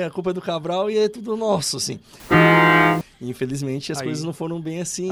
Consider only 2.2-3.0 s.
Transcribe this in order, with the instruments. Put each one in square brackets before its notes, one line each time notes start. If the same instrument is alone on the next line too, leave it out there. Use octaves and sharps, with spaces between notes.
[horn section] G#2 F3 [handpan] E3 D#4 F#4